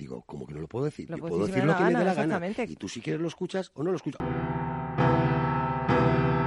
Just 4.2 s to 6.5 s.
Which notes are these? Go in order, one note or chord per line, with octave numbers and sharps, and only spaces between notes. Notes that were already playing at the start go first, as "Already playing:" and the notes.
Already playing: E1 D2 C3 E3 B3
E1 D2 C3 E3 B3
E1 D2 C3 E3 B3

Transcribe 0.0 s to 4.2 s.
Digo, ¿cómo que no lo puedo decir? Lo Yo puedo decir decir de lo que me dé la gana. Y tú si quieres lo escuchas o no lo escuchas.